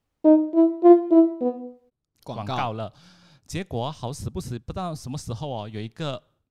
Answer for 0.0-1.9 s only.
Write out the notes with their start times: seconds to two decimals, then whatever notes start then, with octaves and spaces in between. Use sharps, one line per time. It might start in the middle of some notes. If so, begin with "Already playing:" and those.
0.25 D#4
0.54 E4
0.83 F4
1.11 E4
1.41 B3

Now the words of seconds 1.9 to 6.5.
广告了。结果好死不死，不知道什么时候哦，有一个